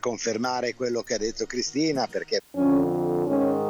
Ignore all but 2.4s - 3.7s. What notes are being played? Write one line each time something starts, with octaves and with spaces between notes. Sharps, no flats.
F2 D3 C#4
G#2 D#3 C#4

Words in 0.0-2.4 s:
confermare quello che ha detto Cristina perché